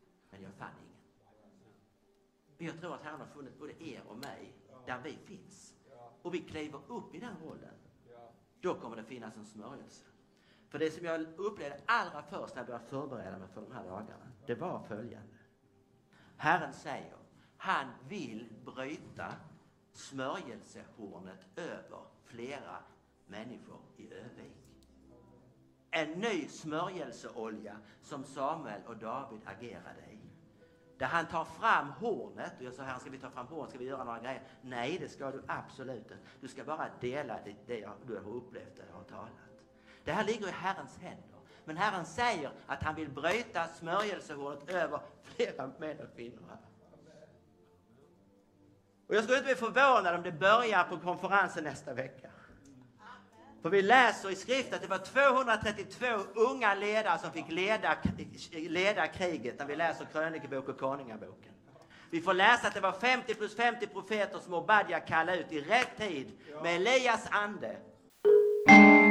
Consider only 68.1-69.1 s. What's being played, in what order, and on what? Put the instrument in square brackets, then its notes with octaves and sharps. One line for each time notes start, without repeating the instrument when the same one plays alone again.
[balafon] G#4 A#4
[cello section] G#3 A3 [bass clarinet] D4 [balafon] G5 [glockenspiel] C7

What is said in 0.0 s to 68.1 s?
men jag fann ingen. Jag tror att Herren har funnit både er och mig där vi finns. Och vi kliver upp i den rollen. Då kommer det finnas en smörjelse. För det som jag upplevde allra först när jag började förbereda mig för de här dagarna, det var följande. Herren säger, han vill bryta smörjelsehornet över flera människor i Övik. En ny smörjelseolja som Samuel och David agerade i. Där han tar fram hornet och jag sa, här ska vi ta fram hornet, ska vi göra några grejer? Nej, det ska du absolut inte. Du ska bara dela det, det jag, du har upplevt, det jag har talat. Det här ligger i Herrens händer. Men Herren säger att han vill bryta smörjelsehornet över flera män och kvinnor här. Och jag skulle inte bli förvånad om det börjar på konferensen nästa vecka. För vi läser i skriften att det var 232 unga ledare som fick leda, leda kriget när vi läser krönikebok och konungaboken. Vi får läsa att det var 50 plus 50 profeter som Obadja kallade ut i rätt tid med Elias ande